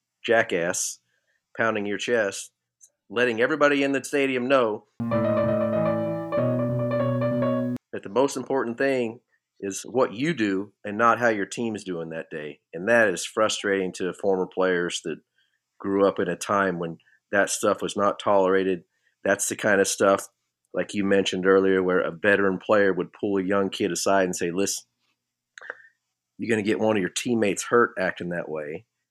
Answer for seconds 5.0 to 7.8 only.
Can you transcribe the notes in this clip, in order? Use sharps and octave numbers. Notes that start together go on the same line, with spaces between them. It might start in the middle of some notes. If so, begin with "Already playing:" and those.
Already playing: A#2
A2 D5
D#5
D5
A2 D#5
D5
E3 D#5
D5
E3
D5
B2 C#5 D#5
D5
B2
D5
D5
B2 C#5
D5
B2
C#5 D#5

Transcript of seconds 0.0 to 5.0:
jackass pounding your chest letting everybody in the stadium know